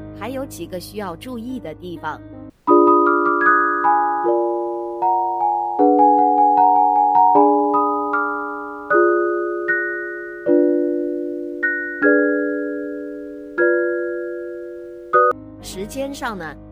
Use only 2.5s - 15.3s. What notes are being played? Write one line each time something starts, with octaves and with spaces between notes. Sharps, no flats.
D4 F4 G#4 D5 B5 D#6
B5 D#6
D6 F6
D6 F6
G#6
D#6 F#6
G#5 B5
F4 A#4 D5
F#5 A#5
G#5
D4 G#4 B4 F#5
G#5
F#5
G#5
F#5 A#5
G#5
G#5
F#5 A#5
D4 G#4 D5 G#5 B5
B5 D#6
D6 F6
F4 G#4 D5 D#6 F#6
F#6 A#6
D4 F4 B4 D5
F#6 A#6
D4 G#4 B4 D5 F6 G#6
F4 B4 D5 F6 G#6
F#4 B4 D5 D#6 F#6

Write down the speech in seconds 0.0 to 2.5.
还有几个需要注意的地方。